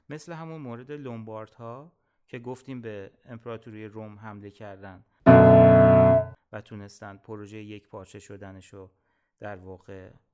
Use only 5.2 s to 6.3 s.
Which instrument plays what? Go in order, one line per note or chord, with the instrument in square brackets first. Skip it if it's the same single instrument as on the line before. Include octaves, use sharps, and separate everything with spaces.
[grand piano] F#2 B2 D3 [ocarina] E5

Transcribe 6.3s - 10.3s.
و تونستن پروژه یک پارچه شدنش رو در واقع